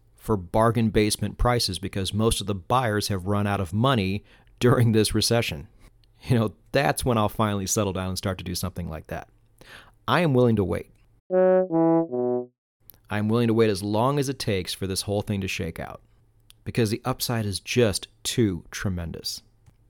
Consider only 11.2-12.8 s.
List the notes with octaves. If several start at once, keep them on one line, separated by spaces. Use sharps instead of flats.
F#3
E3
B2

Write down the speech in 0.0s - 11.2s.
for bargain basement prices because most of the buyers have run out of money during this recession. You know, that's when I'll finally settle down and start to do something like that. I am willing to wait.